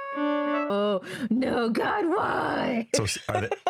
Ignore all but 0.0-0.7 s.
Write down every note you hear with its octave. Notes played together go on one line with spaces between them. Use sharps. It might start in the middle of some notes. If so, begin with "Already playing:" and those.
Already playing: C#5
D4
E5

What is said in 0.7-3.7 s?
no, God, why? so are they,